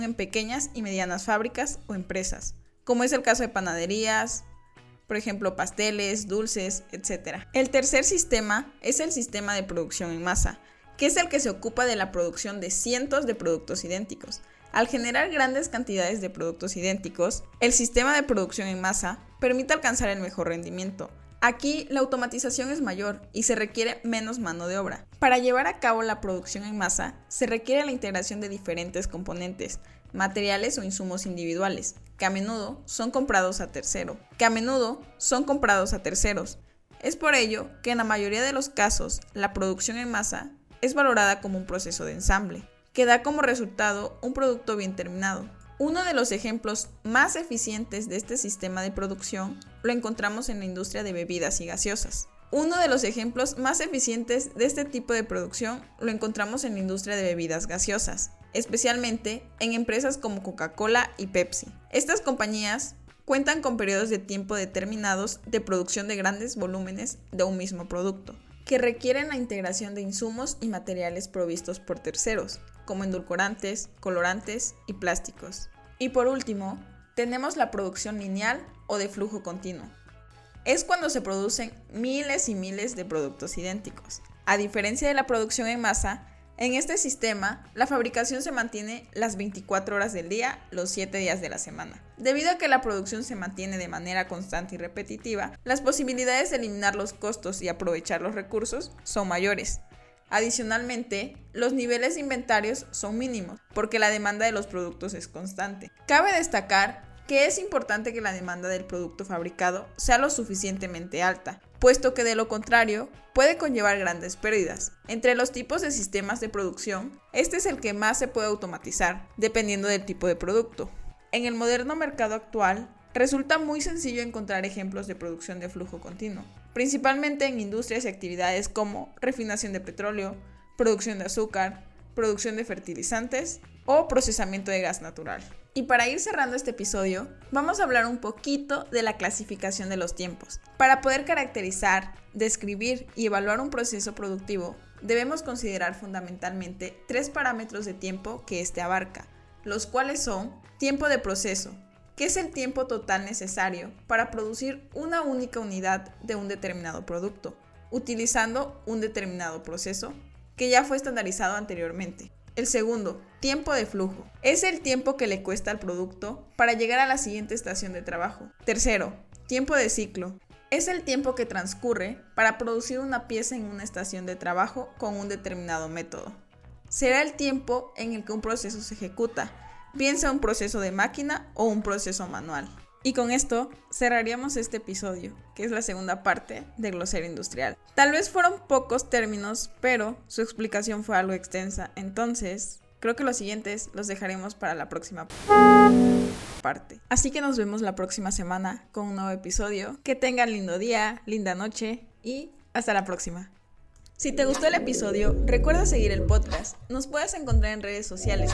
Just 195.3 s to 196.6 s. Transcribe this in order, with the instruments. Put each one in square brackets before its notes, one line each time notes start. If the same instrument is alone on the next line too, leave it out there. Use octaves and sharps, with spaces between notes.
[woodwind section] G2 D3 F#3 B3 [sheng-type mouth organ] G#4